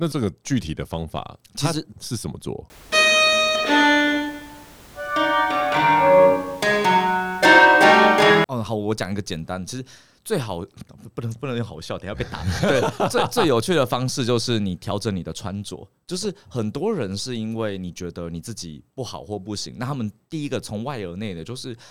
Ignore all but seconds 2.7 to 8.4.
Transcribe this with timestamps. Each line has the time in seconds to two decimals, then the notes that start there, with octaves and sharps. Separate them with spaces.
2.92 D#5
3.66 D4
4.97 D5 F#5
5.16 D#4
5.50 C#4
5.72 G2 D#3 D4
6.00 F#2 C#4 C#5
6.62 G#3
6.84 F#3
7.42 D#4 E4 F#4 C5 D5
7.81 G3 A3 D#4 F#4 G4
8.18 E3 G#3 G#4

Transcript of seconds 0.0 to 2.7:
那这个具体的方法其实是怎么做？